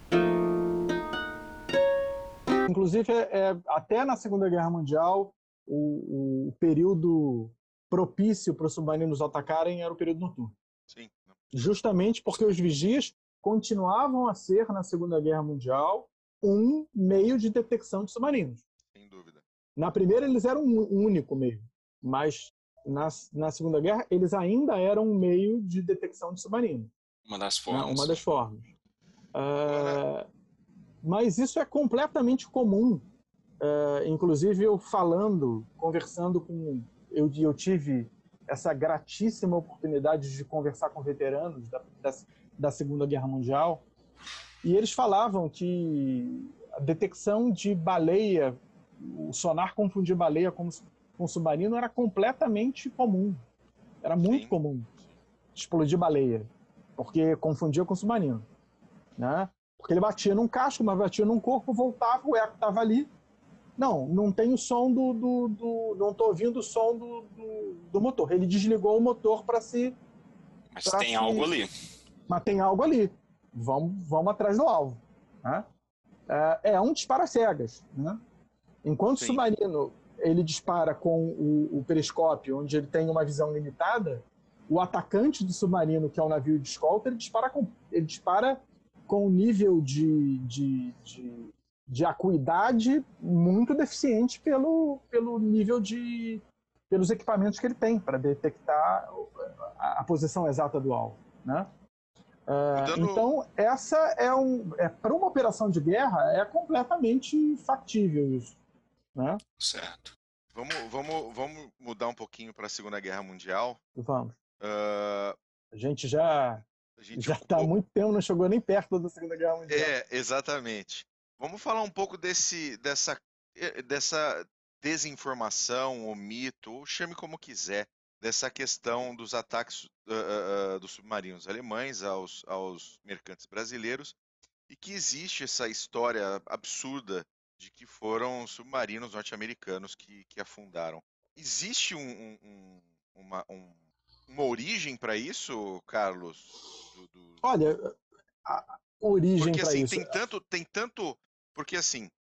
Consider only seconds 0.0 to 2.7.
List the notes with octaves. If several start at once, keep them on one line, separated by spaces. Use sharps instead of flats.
F3 A3 A#3 D#4
D#4
F#5
C#5 A#5
C4 D#4 G4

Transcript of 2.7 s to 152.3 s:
Inclusive, é, é, até na Segunda Guerra Mundial, o, o período propício para os submarinos atacarem era o período noturno. Sim. Justamente porque os vigias continuavam a ser, na Segunda Guerra Mundial, um meio de detecção de submarinos. Sem dúvida. Na primeira, eles eram um único meio, mas na, na Segunda Guerra, eles ainda eram um meio de detecção de submarinos. Uma das né, formas. uma das formas. Ah, mas isso é completamente comum. Ah, inclusive, eu falando, conversando com. Eu, eu tive essa gratíssima oportunidade de conversar com veteranos da, da, da Segunda Guerra Mundial, e eles falavam que a detecção de baleia o sonar confundir baleia com, com submarino era completamente comum. Era muito Sim. comum explodir baleia, porque confundia com submarino. Né? Porque ele batia num casco, mas batia num corpo, voltava, o eco estava ali. Não, não tem o som do. do, do não estou ouvindo o som do, do, do, motor. Ele desligou o motor para se. Mas tem se, algo ali. Mas tem algo ali. Vamos, vamos atrás do alvo. Né? É, é um disparo cegas. Né? Enquanto Sim. o submarino ele dispara com o, o, periscópio, onde ele tem uma visão limitada, o atacante do submarino, que é o navio de escolta, ele dispara com, ele dispara com um nível de, de, de, de acuidade muito deficiente pelo, pelo nível de pelos equipamentos que ele tem para detectar a, a, posição exata do alvo, né? Uh, Então essa é um é para uma operação de guerra é completamente factível isso, né? Certo. Vamos, vamos, vamos mudar um pouquinho para a Segunda Guerra Mundial. Vamos. Uh, a gente já gente já está há muito tempo, não chegou nem perto da Segunda Guerra Mundial. É, exatamente. Vamos falar um pouco desse, dessa, eh, dessa desinformação, ou mito, ou chame como quiser, dessa questão dos ataques uh, uh, dos submarinos alemães aos, aos mercantes brasileiros, e que existe essa história absurda de que foram submarinos norte-americanos que, que afundaram. Existe um, um, uma, um uma origem para isso, Carlos? Do, do... Olha, a origem para assim, isso. Tem tanto, tem tanto. Porque assim,